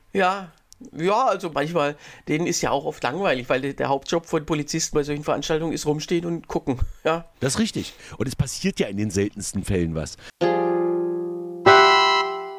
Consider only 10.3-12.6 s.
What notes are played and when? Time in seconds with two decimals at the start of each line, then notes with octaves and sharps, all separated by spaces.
10.41 F3 G3 G#4
11.66 G4 E5 F#5 B5 C6 E6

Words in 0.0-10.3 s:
Ja, ja, also manchmal, denen ist ja auch oft langweilig, weil der Hauptjob von Polizisten bei solchen Veranstaltungen ist rumstehen und gucken. Ja. Das ist richtig. Und es passiert ja in den seltensten Fällen was.